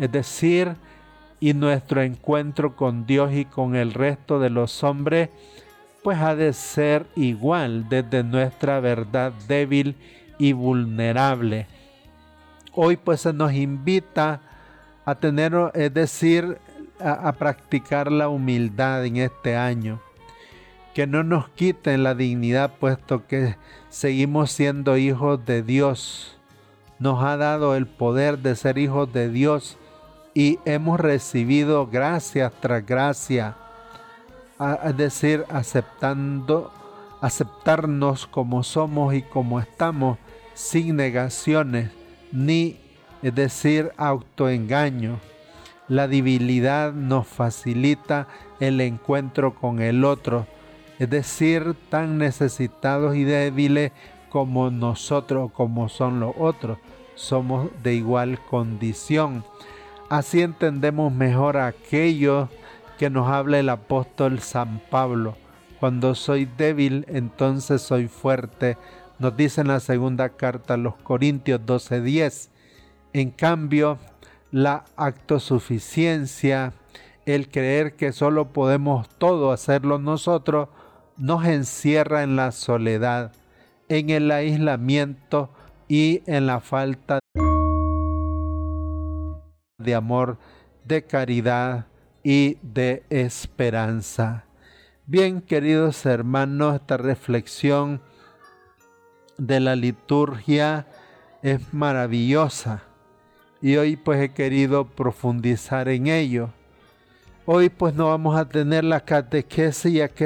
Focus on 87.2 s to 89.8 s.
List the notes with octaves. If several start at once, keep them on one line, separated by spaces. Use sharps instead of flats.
D#2 D#4 D#5 C#6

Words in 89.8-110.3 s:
de amor, de caridad y de esperanza. Bien, queridos hermanos, esta reflexión de la liturgia es maravillosa y hoy pues he querido profundizar en ello. Hoy pues no vamos a tener la catequesis ya que